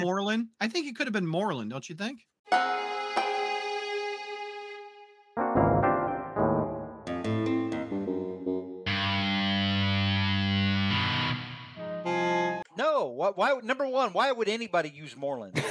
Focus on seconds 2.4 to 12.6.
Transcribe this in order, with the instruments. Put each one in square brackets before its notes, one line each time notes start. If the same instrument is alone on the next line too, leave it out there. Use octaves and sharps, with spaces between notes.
[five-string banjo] C4 A#4 F#5 [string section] G#4
[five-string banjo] C5 G5
[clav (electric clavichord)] A#3 C4 D4 F#4
G#1 C#2 G#2 E3 A#3 F5
C4 D4 F4 G4 C5
G5
D#2 A2 G#3
[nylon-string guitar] F2
A2
C4
D#2
[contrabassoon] G2
F#2
F#2
[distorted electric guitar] G2
B2 D#3
[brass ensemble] F3 G#3 D#4
[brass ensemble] C2 D#5 G#5 [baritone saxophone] F3